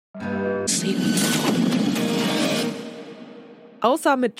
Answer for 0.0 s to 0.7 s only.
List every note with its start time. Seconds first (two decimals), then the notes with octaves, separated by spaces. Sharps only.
0.15 G3
0.20 G2 F3 A#3 D#4
0.32 G4
0.45 F4